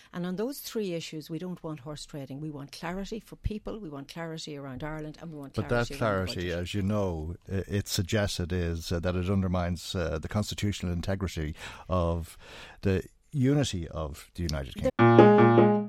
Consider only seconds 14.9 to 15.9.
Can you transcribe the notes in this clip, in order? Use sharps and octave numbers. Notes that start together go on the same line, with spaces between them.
A#2
G#3
A#2
G#3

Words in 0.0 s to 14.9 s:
And on those three issues, we don't want horse trading. We want clarity for people, we want clarity around Ireland, and we want But that clarity, as you know, it suggests is uh, that it undermines uh, the constitutional integrity of the unity of the United Kingdom.